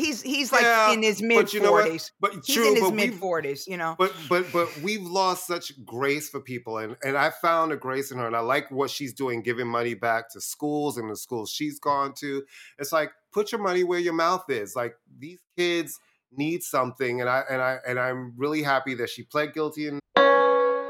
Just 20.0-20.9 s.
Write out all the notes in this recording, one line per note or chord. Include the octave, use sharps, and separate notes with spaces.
C#4 B4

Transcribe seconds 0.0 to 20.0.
He's he's like yeah, in his mid forties. But he's true, in his mid forties. You know. But but but we've lost such grace for people, and and I found a grace in her, and I like what she's doing, giving money back to schools and the schools she's gone to. It's like put your money where your mouth is. Like these kids need something, and I and I and I'm really happy that she pled guilty in